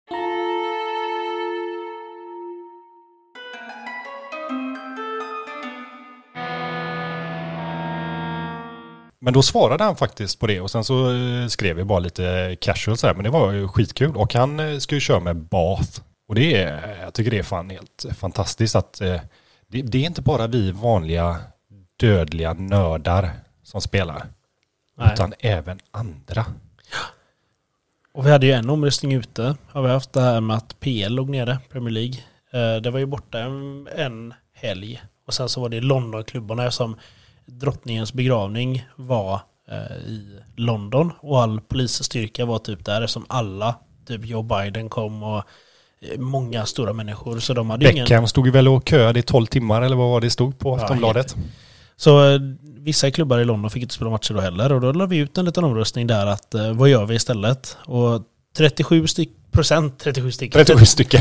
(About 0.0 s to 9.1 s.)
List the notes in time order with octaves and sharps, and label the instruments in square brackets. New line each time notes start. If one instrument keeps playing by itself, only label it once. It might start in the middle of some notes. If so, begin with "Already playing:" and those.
[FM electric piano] F4 A#5 [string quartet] A4
[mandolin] B4
A#3
G#5
B5
C#5
D#4
C4
G6
A4
D#6
D4
B3
[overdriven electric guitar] E2 F3 [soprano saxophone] B3
[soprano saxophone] A#3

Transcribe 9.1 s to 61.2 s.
Men då svarade han faktiskt på det och sen så eh, skrev vi bara lite casual så här, men det var ju skitkul. Och han eh, ska ju köra med Bath. Och det är, jag tycker det är fan helt fantastiskt att eh, det, det är inte bara vi vanliga dödliga nördar som spelar. Nej. Utan även andra. Och vi hade ju en omröstning ute. Har vi haft det här med att PL låg nere, Premier League. Eh, Det var ju borta en, en helg. Och sen så var det Londonklubbarna som drottningens begravning var eh, i London. Och all polisstyrka var typ där eftersom alla, typ Joe Biden kom och många stora människor. Så de hade ju ingen... Beckham stod ju väl och köade i 12 timmar eller vad var det stod på Ja, Aftonbladet. Så eh, vissa klubbar i London fick inte spela matcher då heller. Och då la vi ut en liten omröstning där att eh, vad gör vi istället? Och 37 styck, procent, 37 styck, 37 stycken.